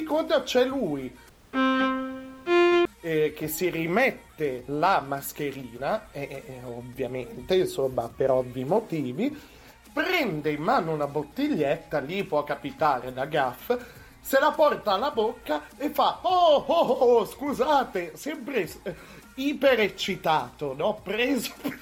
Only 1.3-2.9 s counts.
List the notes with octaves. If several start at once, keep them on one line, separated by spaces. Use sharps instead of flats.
C4
F4